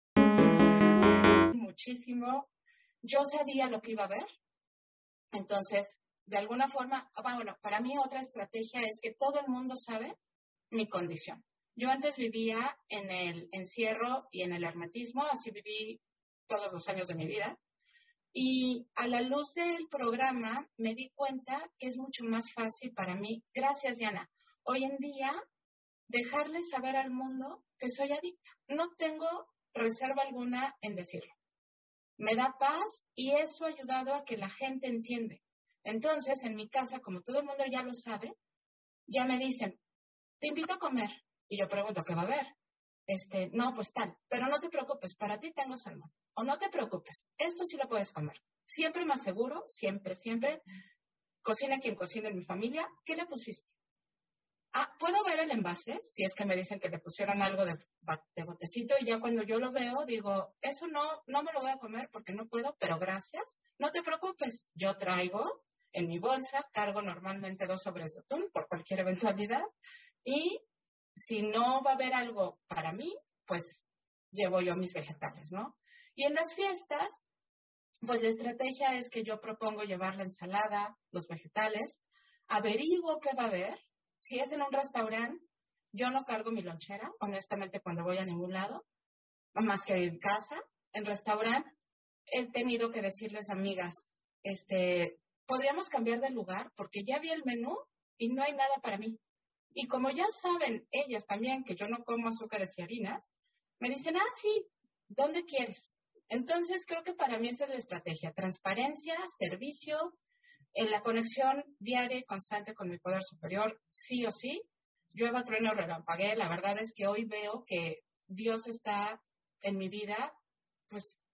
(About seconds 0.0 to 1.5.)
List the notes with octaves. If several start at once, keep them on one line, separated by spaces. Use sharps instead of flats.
G#3 A3 C#4
E3 A3 C#4
G#3 C#4 E4
G#3 D#4 F#4
F#4
F#2 E4 G#4
F#2 E4 G#4
E4